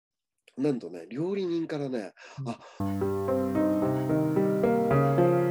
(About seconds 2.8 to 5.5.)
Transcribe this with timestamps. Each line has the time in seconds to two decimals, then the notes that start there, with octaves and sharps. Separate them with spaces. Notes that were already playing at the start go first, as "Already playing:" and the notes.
Already playing: G2
3.01 G3
3.28 C4
3.55 D#4
3.82 C3
4.09 D#3
4.36 G3
4.63 A#3
4.91 C#3
5.18 F3